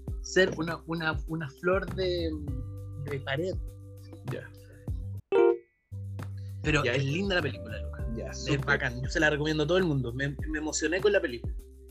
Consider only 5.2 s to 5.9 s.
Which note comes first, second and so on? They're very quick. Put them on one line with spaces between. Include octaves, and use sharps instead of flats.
G4 A#4 F4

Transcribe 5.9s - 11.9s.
Pero es linda la película, Lucas. Ya, Es bacán, yo se la recomiendo a todo el mundo. Me, me emocioné con la película.